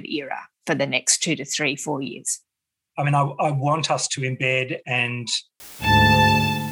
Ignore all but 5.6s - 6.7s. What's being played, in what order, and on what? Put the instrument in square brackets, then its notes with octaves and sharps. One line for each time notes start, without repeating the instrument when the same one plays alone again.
[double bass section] D2 G#2 [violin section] A5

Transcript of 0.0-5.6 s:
era for the next two to three, four years? I mean, I, I want us to embed and